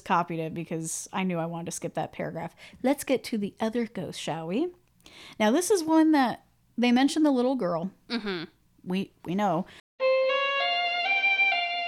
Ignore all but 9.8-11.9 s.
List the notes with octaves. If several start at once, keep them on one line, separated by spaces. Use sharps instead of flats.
C5
C#5
F5
G5
F5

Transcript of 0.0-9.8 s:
copied it because I knew I wanted to skip that paragraph. Let's get to the other ghost, shall we? Now, this is one that they mentioned the little girl. Mm-hmm. We, we know,